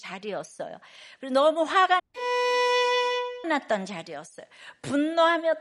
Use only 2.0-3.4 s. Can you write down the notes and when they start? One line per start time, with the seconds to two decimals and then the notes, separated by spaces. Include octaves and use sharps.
2.19 B4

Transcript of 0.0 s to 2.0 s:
자리였어요. 그리고 너무 화가